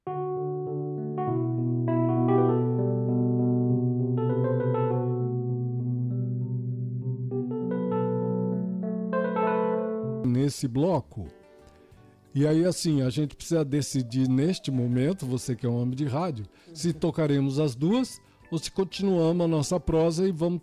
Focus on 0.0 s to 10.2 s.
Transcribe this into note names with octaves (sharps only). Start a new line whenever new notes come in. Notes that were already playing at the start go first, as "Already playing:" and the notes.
D3 F#4
D3
D3
A3
F#4
B2 E4
B2
B2 E4
F#4
B2
G4
B4
B2 A4
G3
B2
B2
C3
C3
A4
C3 B4
C5
C3 B4
A4
B2 F#4
A3
B2
B2
G3
C3
G3
C3
B3 G4
A4
F#3
B4
B2 A4
F#3
A3
A3
A3 C5
B4
A4
A3 B4
A3
C3